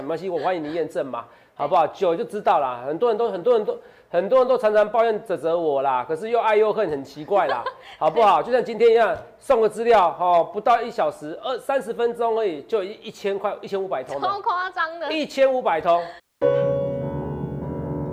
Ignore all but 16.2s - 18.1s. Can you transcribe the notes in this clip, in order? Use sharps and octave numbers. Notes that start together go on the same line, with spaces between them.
C#3 B4 C#5
E1
E1
D2
C#3
E1
E1
D2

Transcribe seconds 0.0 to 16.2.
没关系，我欢迎你验证嘛，好不好？久就知道啦。很多人都很多人都很多人都常常抱怨指责我啦，可是又爱又恨，很奇怪啦，好不好？就像今天一样，送个资料哦，不到一小时，二三十分钟而已，就一一千块，一千五百通超，夸张的，一千五百通，